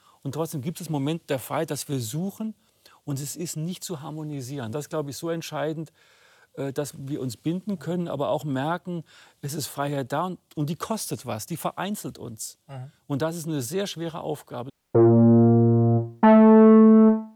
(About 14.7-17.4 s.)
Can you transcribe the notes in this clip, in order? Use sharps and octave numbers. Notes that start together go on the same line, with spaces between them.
A#2
A3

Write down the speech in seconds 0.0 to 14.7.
und trotzdem gibt es Moment der Freiheit, dass wir suchen und es ist nicht zu harmonisieren. Das ist, glaube ich, so entscheidend, äh, dass wir uns binden können, aber auch merken, es ist Freiheit da und, und die kostet was, die vereinzelt uns. Mhm. Und das ist eine sehr schwere Aufgabe.